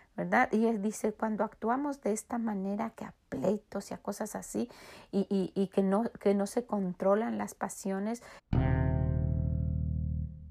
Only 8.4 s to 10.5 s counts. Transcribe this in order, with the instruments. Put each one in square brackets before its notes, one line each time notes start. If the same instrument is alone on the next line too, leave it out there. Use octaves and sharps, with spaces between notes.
[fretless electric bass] D#1 C3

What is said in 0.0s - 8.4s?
¿Verdad? Y él dice, cuando actuamos de esta manera, que a pleitos y a cosas así, y, que, no, se controlan las pasiones,